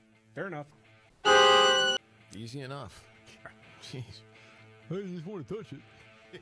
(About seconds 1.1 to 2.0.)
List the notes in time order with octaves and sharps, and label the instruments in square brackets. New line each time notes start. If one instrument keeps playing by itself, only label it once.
[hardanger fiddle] G4 C5 [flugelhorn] G#4 [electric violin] F#6